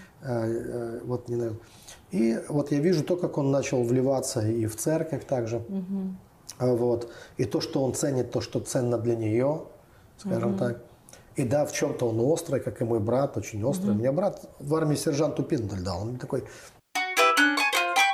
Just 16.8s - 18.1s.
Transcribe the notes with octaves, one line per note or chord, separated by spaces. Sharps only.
F#4
E4 G4 B4 E5
C#4 D4 F#6
G#5 A5 C#6
F4 F#4 C5
G5 B5 C#6 G6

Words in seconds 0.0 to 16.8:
Э, вот не. И вот я вижу то, как он начал вливаться и в церковь также. Вот. И то, что он ценит, то, что ценно для нее, скажем так. И да, в чем-то он острый, как и мой брат, очень острый. Угу. У меня брат в армии сержанту Пиндель дал. Он такой